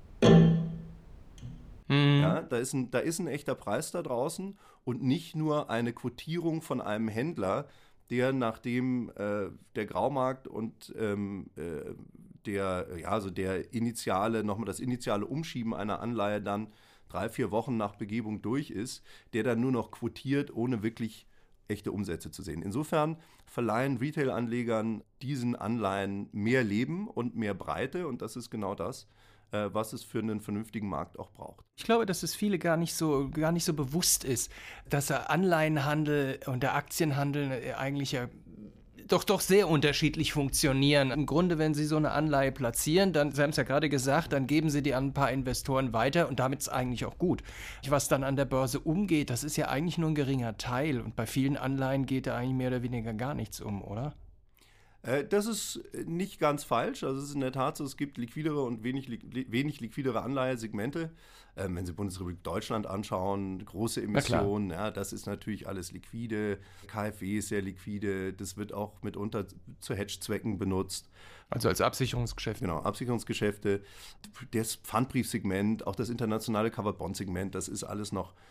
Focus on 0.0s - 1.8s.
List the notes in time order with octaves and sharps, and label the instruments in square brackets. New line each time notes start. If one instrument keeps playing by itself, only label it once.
[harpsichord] A1 E3 G3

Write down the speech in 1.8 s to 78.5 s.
Mhm. Ja, da, ist ein, da ist ein echter Preis da draußen und nicht nur eine Quotierung von einem Händler, der nachdem äh, der Graumarkt und ähm, äh, der, ja, also der initiale, nochmal das initiale Umschieben einer Anleihe dann drei, vier Wochen nach Begebung durch ist, der dann nur noch quotiert, ohne wirklich echte Umsätze zu sehen. Insofern verleihen Retail-Anlegern diesen Anleihen mehr Leben und mehr Breite und das ist genau das, äh, was es für einen vernünftigen Markt auch braucht. Ich glaube, dass es viele gar nicht so gar nicht so bewusst ist, dass der Anleihenhandel und der Aktienhandel äh, eigentlich ja doch doch sehr unterschiedlich funktionieren. Im Grunde, wenn Sie so eine Anleihe platzieren, dann, Sie haben es ja gerade gesagt, dann geben Sie die an ein paar Investoren weiter und damit ist eigentlich auch gut. Was dann an der Börse umgeht, das ist ja eigentlich nur ein geringer Teil und bei vielen Anleihen geht da eigentlich mehr oder weniger gar nichts um, oder? Äh, das ist nicht ganz falsch. Also es ist in der Tat so, es gibt liquidere und wenig, wenig liquidere Anleihesegmente. Ähm, wenn Sie Bundesrepublik Deutschland anschauen, große Emissionen, ja, das ist natürlich alles liquide. KfW ist sehr liquide. Das wird auch mitunter zu Hedge-Zwecken benutzt. Also als Absicherungsgeschäft. Genau, Absicherungsgeschäfte. Das Pfandbriefsegment, auch das internationale Covered-Bond-Segment, das ist alles noch